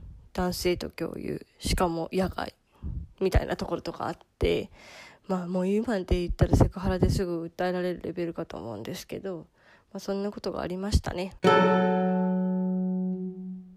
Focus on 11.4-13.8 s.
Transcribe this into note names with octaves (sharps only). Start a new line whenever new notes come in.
F#3 A4